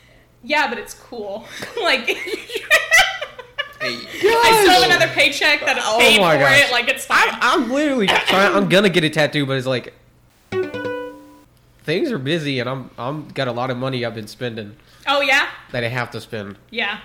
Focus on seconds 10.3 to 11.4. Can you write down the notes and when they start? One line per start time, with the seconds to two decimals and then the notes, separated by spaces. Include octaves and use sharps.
10.52 F#4
10.63 D4
10.74 B4
10.85 B4